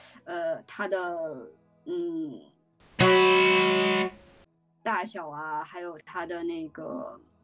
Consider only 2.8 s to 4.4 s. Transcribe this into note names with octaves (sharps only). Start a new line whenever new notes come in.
F#3 G#3 B5